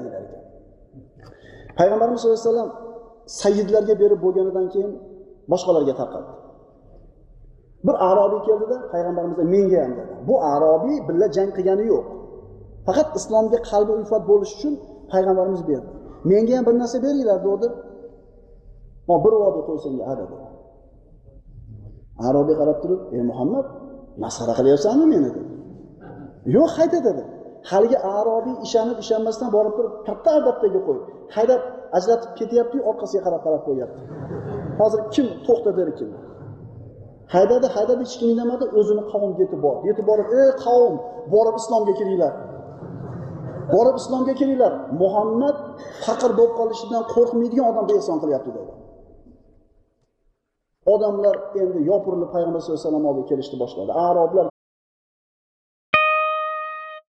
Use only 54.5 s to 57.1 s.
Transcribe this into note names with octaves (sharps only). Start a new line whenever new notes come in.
D#5